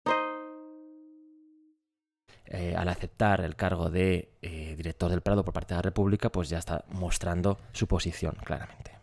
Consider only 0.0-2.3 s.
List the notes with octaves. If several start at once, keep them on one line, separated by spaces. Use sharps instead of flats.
D#4 C5 D#5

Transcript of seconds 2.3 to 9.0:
eh, al aceptar el cargo de director del Prado por parte de la República, pues ya está mostrando su posición claramente.